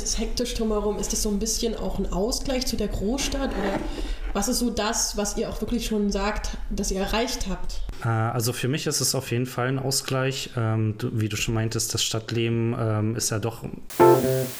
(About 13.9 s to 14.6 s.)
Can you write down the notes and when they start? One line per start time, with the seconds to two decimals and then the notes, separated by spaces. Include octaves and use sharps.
14.00 C3 F4 A4
14.23 C3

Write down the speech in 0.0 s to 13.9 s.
ist hektisch drumherum, ist das so ein bisschen auch ein Ausgleich zu der Großstadt oder was ist so das, was ihr auch wirklich schon sagt, dass ihr erreicht habt? Äh, also für mich ist es auf jeden Fall ein Ausgleich. Ähm, wie du schon meintest, das Stadtleben ähm, ist ja doch